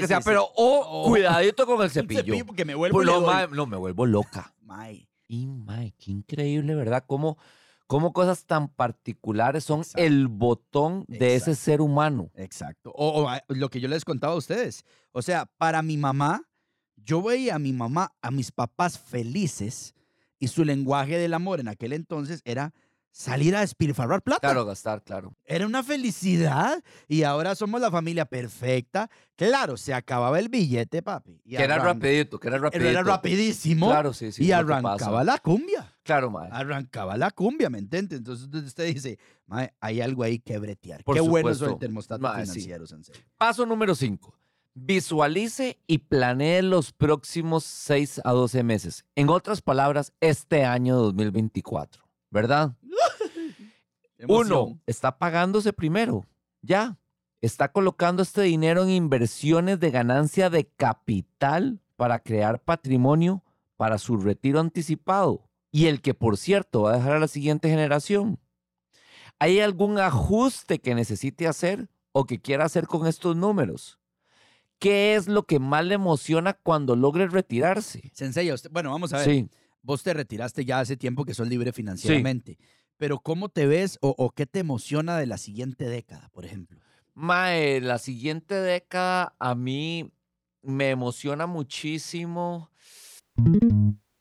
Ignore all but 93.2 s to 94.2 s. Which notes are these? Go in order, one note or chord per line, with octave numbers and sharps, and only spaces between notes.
A#2
E3
G#3
A#3
G#2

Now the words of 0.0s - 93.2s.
que sea, pero oh, oh, cuidadito con el cepillo. cepillo porque me vuelvo pues no, me vuelvo loca. Y, mae, qué increíble, ¿verdad? Cómo, cómo cosas tan particulares son el botón de ese ser humano. Exacto. O, lo que yo les contaba a ustedes. O sea, para mi mamá, yo veía a mi mamá, a mis papás felices y su lenguaje del amor en aquel entonces era salir a despilfarrar plata. Claro, gastar, claro. Era una felicidad y ahora somos la familia perfecta. Claro, se acababa el billete, papi. que era rapidito, que era rapidito. Era rapidísimo. Claro, sí, sí. Y arrancaba la cumbia. Claro, mae. Arrancaba la cumbia, ¿me entiendes? Entonces usted dice, mae, hay algo ahí que bretear. Qué bueno es el termostato financiero, sensei. Paso número 5. Visualice y planee los próximos 6 a 12 meses. En otras palabras, este año 2024. ¿verdad? Uno, está pagándose primero, ya. Está colocando este dinero en inversiones de ganancia de capital para crear patrimonio para su retiro anticipado y el que, por cierto, va a dejar a la siguiente generación. ¿Hay algún ajuste que necesite hacer o que quiera hacer con estos números? ¿Qué es lo que más le emociona cuando logre retirarse? Sensei, bueno, vamos a ver. Sí vos te retiraste ya hace tiempo que sos libre financieramente. Pero ¿cómo te ves o, qué te emociona de la siguiente década, por ejemplo? Mae, la siguiente década a mí me emociona muchísimo